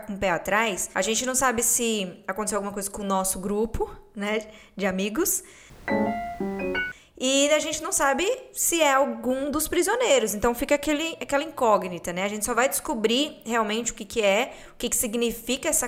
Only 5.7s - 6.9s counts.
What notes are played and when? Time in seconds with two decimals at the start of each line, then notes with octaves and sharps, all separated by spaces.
5.88 A2 G#3 A3 C#4 A5 B6
6.06 F5
6.40 G3
6.59 F#3 C#4 D#7
6.75 F#6 C#7 F7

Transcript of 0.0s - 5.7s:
com o pé atrás, a gente não sabe se aconteceu alguma coisa com o nosso grupo, né, de amigos,